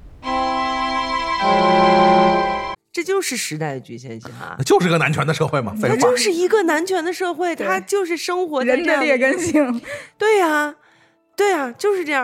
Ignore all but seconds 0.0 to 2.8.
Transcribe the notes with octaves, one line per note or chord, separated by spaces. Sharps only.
C4 E4 C6
F3 F#3 G#3 G5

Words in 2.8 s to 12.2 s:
这就是时代的局限性啊那。就是个男权的社会嘛，废话。它就是一个男权的社会，它就是生活人的劣根性，对呀、对啊、就是这样。